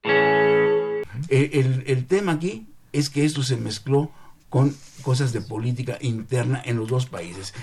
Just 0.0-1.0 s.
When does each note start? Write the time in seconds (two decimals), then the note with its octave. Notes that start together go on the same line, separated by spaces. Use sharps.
0.05 A2 E3 C#4 G#4